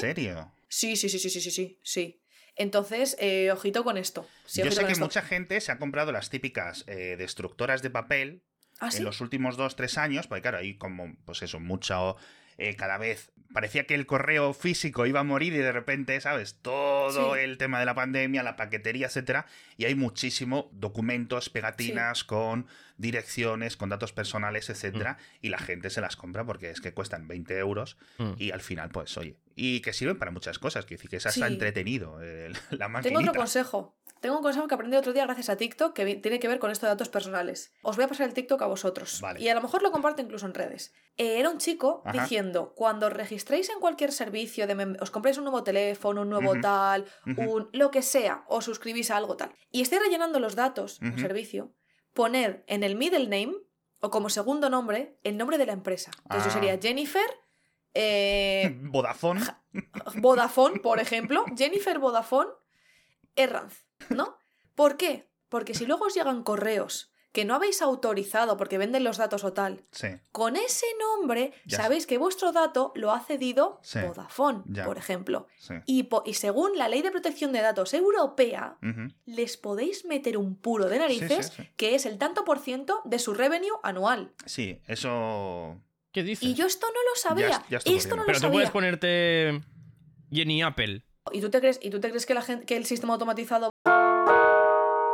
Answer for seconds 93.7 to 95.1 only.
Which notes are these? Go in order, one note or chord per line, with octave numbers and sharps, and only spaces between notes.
A3 F4 C#6
G#4 A#4 D#5 F#5